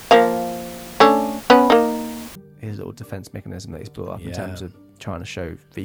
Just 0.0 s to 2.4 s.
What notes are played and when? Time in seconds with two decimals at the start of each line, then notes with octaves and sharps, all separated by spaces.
0.11 F3 A#3 F5
1.00 A3 C#4 D4
1.50 B3 C#4 B4
1.70 A#3 D#4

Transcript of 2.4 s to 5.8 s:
his little defence mechanism that he's built up in terms of trying to show be